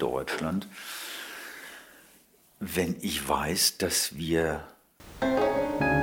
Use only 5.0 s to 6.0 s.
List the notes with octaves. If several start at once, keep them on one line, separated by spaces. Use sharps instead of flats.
A3 C4 C5
C#4 D#4 G#4
D#3 D4
D2 C#3 G#5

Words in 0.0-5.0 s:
Deutschland. Wenn ich weiß, dass wir